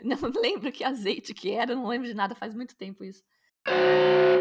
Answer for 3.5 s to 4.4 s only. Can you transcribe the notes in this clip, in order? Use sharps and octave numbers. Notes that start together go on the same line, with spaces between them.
F#4 C5 C#5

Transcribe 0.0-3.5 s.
Não lembro que azeite que era, não lembro de nada, faz muito tempo isso.